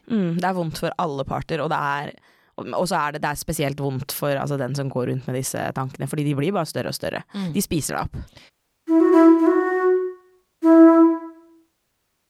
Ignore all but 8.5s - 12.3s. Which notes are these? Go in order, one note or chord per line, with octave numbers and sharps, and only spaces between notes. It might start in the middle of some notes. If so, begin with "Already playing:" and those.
E4
F#4
E4
E4
F#4
E4